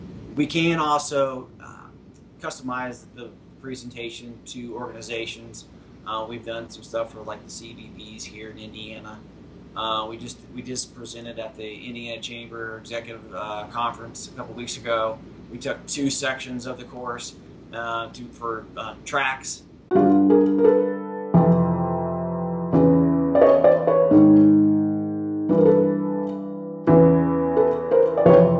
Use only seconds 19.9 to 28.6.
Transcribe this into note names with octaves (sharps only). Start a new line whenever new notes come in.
F#4
G2 D3 F4 G4
G#4 A#4
A#4
A4 B4
F2 C3 E3
E2 C#3 E3
D5
C#5 D#5
C5 D5
B4 C#5
G#2 D#3
G2 E3 B4
A#4
A4 B4
E2 C#3 E3
A4 B4
A#4 C5
D5
F2 C3 E3 B4 C#5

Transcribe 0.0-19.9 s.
We can also uh, customize the presentation to organizations. Uh, we've done some stuff for like the CVBs here in Indiana. Uh, we just we just presented at the Indiana Chamber Executive uh, Conference a couple weeks ago. We took two sections of the course uh, to, for tracks